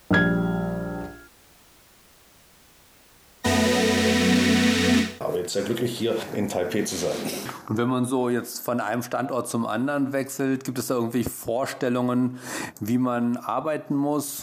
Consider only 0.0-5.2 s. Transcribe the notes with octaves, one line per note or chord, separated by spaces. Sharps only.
A#1 G3 F6 G#6
F#2 A3 B3 A#6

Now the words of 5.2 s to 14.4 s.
Aber jetzt sehr glücklich, hier in Taipei zu sein. Und wenn man so jetzt von einem Standort zum anderen wechselt, gibt es da irgendwie Vorstellungen, wie man arbeiten muss